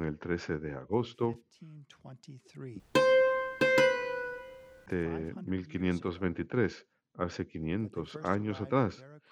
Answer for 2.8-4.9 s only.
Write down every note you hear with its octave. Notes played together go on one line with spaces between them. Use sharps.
C5
C5
B4